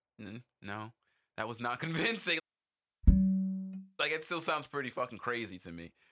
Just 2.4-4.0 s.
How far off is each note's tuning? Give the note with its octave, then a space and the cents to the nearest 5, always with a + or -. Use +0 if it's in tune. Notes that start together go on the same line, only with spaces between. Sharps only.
F#3 +45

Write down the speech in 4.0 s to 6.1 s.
Like it still sounds pretty fucking crazy to me.